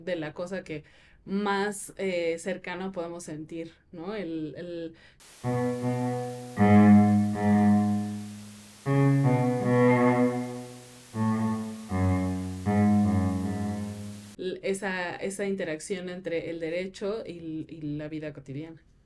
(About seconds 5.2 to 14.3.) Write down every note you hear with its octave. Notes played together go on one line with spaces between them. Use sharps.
B2
B2
G#2
G#2
C#3
B2
B2
A2
F#2
G#2
F#2
G#2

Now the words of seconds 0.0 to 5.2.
de la cosa que más eh, cercano podemos sentir, ¿no? El,